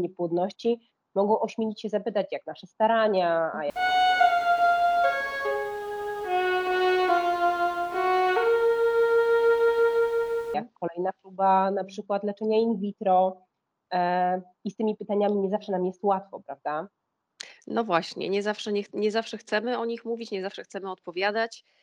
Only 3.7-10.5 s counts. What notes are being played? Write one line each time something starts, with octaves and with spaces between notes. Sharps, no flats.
F#5
F5
F5
C#5
G#4
F#4
F#4
F4
F#4
A#4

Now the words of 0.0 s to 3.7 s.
niepłodności, mogą ośmielić się zapytać, jak nasze starania, a mhm.